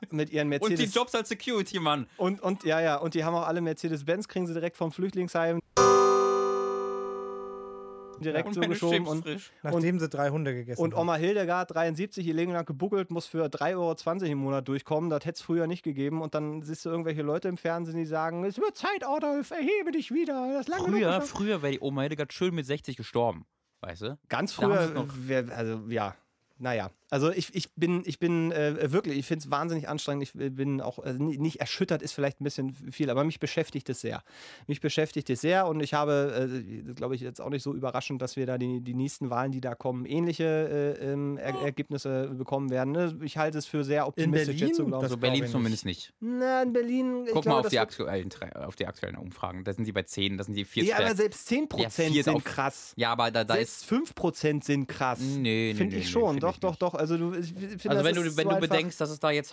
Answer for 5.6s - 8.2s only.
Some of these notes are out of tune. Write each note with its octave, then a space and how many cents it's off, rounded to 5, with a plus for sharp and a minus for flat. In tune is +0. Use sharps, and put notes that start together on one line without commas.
G3 +0 B3 +0 C5 +0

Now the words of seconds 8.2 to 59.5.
direkt Und so meine geschoben. Chips Und, frisch. Nachdem sie drei Hunde gegessen und haben. Oma Hildegard, 73, ihr Leben lang gebuckelt, muss für 3,20 Euro im Monat durchkommen. Das hätte es früher nicht gegeben. Und dann siehst du irgendwelche Leute im Fernsehen, die sagen, es wird Zeit, Adolf, erhebe dich wieder. Das lange Früher, geschafft." früher wäre die Oma Hildegard schön mit 60 gestorben. Weißt du? Ganz früher, wär, also ja, naja. Also ich, ich bin, ich bin äh, wirklich, ich finde es wahnsinnig anstrengend. Ich bin auch, ni- nicht erschüttert ist vielleicht ein bisschen viel, aber mich beschäftigt es sehr. Mich beschäftigt es sehr und ich habe, äh, glaube ich, jetzt auch nicht so überraschend, dass wir da die, die nächsten Wahlen, die da kommen, ähnliche äh, ähm, er Ergebnisse bekommen werden. Ne? Ich halte es für sehr optimistisch Berlin? jetzt zu glauben. Das Also glaub Berlin ich zumindest nicht. Na, in Berlin, ich Guck glaube, mal auf die, aktuellen, auf die aktuellen Umfragen. Da sind die bei 10, da sind die 4 Ja, aber selbst 10% Ja, vier ist sind auf- krass. Ja, aber da, da ist. Selbst 5% sind krass. Nee, nee, Finde nee, ich nee, schon. find doch, ich doch, nicht. doch. Also, du, ich finde, Also wenn du, wenn so du bedenkst, dass es da jetzt